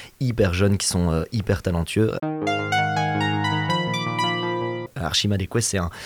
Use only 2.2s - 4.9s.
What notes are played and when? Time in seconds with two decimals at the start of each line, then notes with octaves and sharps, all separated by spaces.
2.22 D#3
2.42 G#2
2.47 F5
2.59 G#2
2.72 F#5
2.78 D#3
2.96 D#3 G#5
3.15 G#2
3.20 A#5
3.33 G#2
3.44 B5
3.51 D#3
3.69 F3 B5
3.87 A#2
3.94 D6
4.06 A#2
4.19 F3 B5
4.43 F3
4.61 A#2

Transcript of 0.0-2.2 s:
hyper jeunes qui sont euh, hyper talentueux.